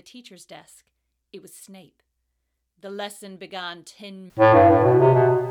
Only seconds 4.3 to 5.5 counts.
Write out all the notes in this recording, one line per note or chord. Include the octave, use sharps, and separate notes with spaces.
A2
G2
A2
B2
C3
B2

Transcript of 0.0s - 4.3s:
teacher's desk. It was Snape. The lesson began ten